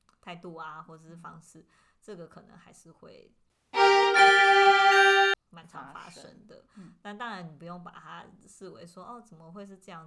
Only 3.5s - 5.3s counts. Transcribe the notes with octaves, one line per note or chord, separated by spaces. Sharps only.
G4 A#4
G4 F6 A6 D7 G7
G6 A#6 F7